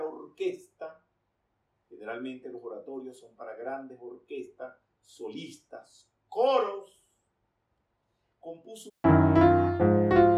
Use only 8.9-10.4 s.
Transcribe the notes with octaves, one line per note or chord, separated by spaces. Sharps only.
F#2 D#3 E4
E4
F4
G#2 F3
F#4
F4